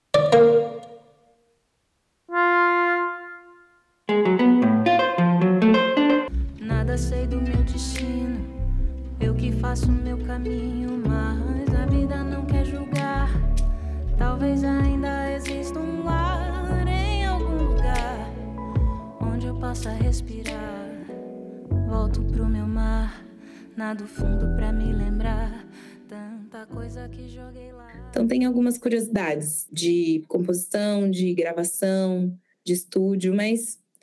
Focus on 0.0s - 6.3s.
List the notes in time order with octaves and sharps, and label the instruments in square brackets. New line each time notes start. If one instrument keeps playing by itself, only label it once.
[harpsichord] D5
A#3
[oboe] F4
[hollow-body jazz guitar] G#3
F#3
B3
A2
F4
C5
F3
F#3
A3
C5
D4
C5